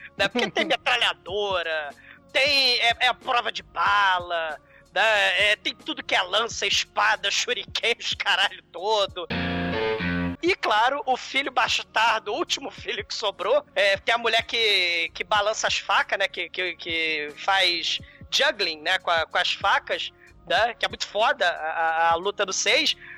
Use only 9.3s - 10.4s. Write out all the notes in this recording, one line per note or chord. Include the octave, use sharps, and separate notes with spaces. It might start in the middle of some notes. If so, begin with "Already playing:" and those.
F2 A#3
A4 C#5
F2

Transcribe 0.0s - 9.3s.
né? Porque tem metralhadora, tem. É, é a prova de bala. Né? É, tem tudo que é lança, espada, shuriken, os caralho todo.